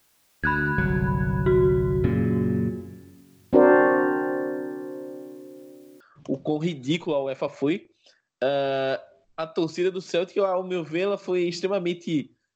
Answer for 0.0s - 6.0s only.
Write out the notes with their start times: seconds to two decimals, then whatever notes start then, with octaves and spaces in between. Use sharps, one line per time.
0.44 D2 B5 F#6 G#6
0.78 G1 C2 F#3
1.46 F#4
2.04 F#2 A#2 C#3
3.53 C4 D4 F#4 A#4 C5 D5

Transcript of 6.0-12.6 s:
o quão ridículo a UEFA foi, Uh, a torcida do Celtic, ao meu ver, ela foi extremamente